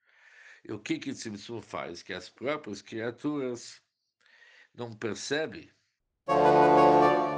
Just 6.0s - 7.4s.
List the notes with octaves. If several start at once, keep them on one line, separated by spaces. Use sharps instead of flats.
D2 D3 F3 C#5
B4
B4
C#5
D5